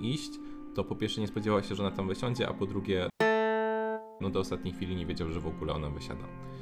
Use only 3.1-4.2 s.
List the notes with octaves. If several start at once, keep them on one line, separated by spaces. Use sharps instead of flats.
A3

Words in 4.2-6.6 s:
no do ostatniej chwili nie wiedział, że w ogóle ona wysiada.